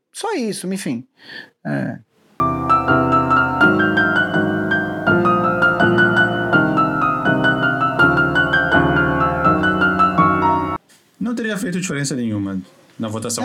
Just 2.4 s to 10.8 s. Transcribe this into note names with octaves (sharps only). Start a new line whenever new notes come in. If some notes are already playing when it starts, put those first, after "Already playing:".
Already playing: E2 C3 E3 D6
E6
E2 C3 E3 F6
E6
E6
F6
G#2 D#3 F#3 F6
G6
G6
F#6
G#2 D#3 F#3 F#6
G6
C2 A#2 F3 F6
D#6
E6
F6
C2 A#2 F3 F#6
F#6
F#6
C2 C3 D#3 F6
E6
D#6
C2 C3 D#3 F#6
F#6
F6
E6
D#2 C#3 F3 F6
F6
F#6
G6
D#2 C#3 F3 F#6
F6
E6
F#2 D#3 F#3 E6
F#6
F6
E6
F#2 D#3 F#3 C#6
A#5